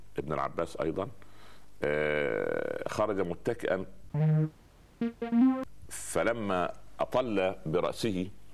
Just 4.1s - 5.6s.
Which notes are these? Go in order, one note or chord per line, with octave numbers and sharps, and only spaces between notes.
D3
D#3
A#3
A#3
A#3
C4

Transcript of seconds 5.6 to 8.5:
فلما أطل برأسه